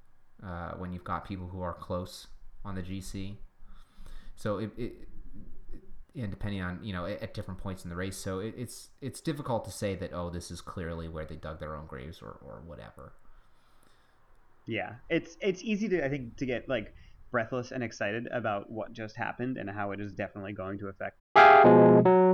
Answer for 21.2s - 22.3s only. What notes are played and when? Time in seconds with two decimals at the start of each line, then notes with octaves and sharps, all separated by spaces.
21.36 G4 G#4 E5 F5 G5 G#5
21.64 B2 F3 G#3
22.05 F#3